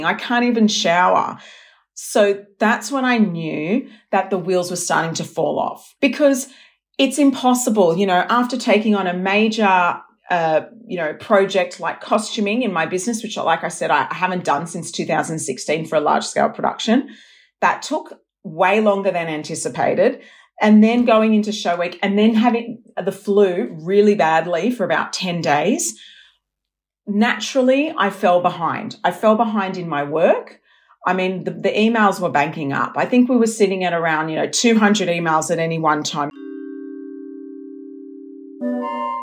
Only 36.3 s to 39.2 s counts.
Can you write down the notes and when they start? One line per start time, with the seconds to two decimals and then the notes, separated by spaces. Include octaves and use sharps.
36.31 C#4 D#4 G4
38.61 B3 D5
38.82 C#5 A#5 C6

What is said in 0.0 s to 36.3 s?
I can't even shower. So that's when I knew that the wheels were starting to fall off because it's impossible, you know, after taking on a major you know project like costuming in my business, which like I said I haven't done since 2016 for a large scale production. That took way longer than anticipated. And then going into show week and then having the flu really badly for about 10 days. Naturally, I fell behind. I fell behind in my work. I mean, the, the, emails were banking up. I think we were sitting at around, you know, 200 emails at any one time